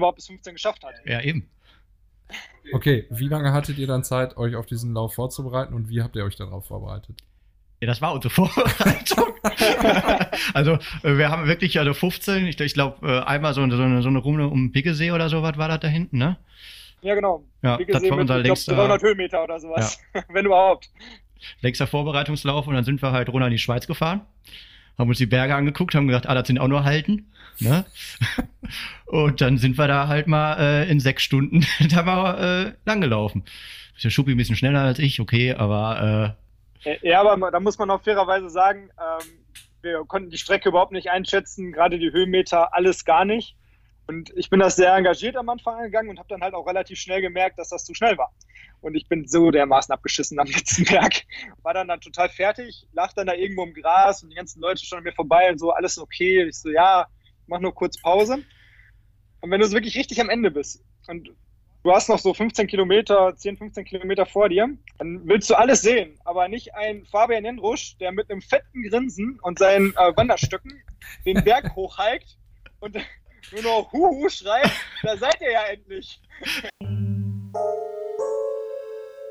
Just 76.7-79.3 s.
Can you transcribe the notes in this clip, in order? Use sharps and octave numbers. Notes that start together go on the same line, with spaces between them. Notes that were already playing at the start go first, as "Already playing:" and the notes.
G#2 G3
G#4 A4 D#5 F5
A4 C5 C#5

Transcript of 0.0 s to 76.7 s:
überhaupt bis 15 geschafft hat. Ja, eben. Okay, wie lange hattet ihr dann Zeit, euch auf diesen Lauf vorzubereiten und wie habt ihr euch darauf vorbereitet? Ja, das war unsere Vorbereitung. also äh, wir haben wirklich also 15, ich, ich glaube äh, einmal so, so, eine, so eine Runde um Piggesee oder sowas war das da hinten, ne? Ja, genau. Ja, das war unser mit, längster, ich glaub, 300 Höhenmeter oder sowas, ja. wenn überhaupt längster Vorbereitungslauf und dann sind wir halt runter in die Schweiz gefahren, haben uns die Berge angeguckt, haben gesagt, ah, das sind auch nur Halten. Ne? und dann sind wir da halt mal äh, in sechs Stunden da mal äh, langgelaufen. Ist der Schuppi ein bisschen schneller als ich, okay, aber äh, Ja, aber da muss man auch fairerweise sagen, ähm, wir konnten die Strecke überhaupt nicht einschätzen, gerade die Höhenmeter, alles gar nicht. Und ich bin das sehr engagiert am Anfang angegangen und habe dann halt auch relativ schnell gemerkt, dass das zu schnell war. Und ich bin so dermaßen abgeschissen am letzten Berg. War dann dann total fertig, lag dann da irgendwo im Gras und die ganzen Leute standen mir vorbei und so, alles okay. Ich so, ja, mach nur kurz Pause. Und wenn du so wirklich richtig am Ende bist und du hast noch so 15 Kilometer, 10, 15 Kilometer vor dir, dann willst du alles sehen, aber nicht ein Fabian Jendrusch, der mit einem fetten Grinsen und seinen äh, Wanderstöcken den Berg hochhiked und nur noch Huhu schreit, da seid ihr ja endlich.